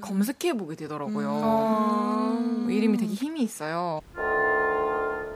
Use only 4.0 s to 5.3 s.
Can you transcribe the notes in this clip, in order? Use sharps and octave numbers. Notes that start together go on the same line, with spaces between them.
D2 D#3 F4